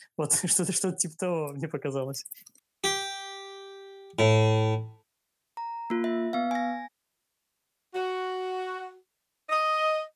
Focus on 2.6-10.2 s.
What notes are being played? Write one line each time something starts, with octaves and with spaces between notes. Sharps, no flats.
G4
A2
A#5
A#3 F4
E5
B3 F5
G#5 A#6
F#4
D#5